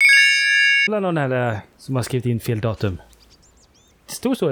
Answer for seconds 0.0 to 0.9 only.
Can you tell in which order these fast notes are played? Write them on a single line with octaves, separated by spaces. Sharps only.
C#7 D7 G#6 F7 A6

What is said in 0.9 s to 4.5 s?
väl någon här eh, som har skrivit in fel datum. Det stod så